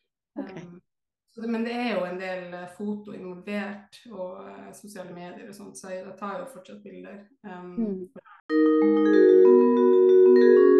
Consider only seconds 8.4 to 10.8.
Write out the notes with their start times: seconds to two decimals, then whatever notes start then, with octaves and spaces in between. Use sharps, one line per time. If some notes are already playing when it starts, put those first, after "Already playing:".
8.50 D#4 A#4
8.66 D#4
8.82 G#3
8.97 D#4
9.05 G#4
9.13 F#4 A#4
9.29 F#4
9.45 B3
9.61 B3
9.77 F#4
9.93 F#4
10.09 F#4
10.26 B3
10.36 A#4
10.41 F#4 G#4
10.57 C#4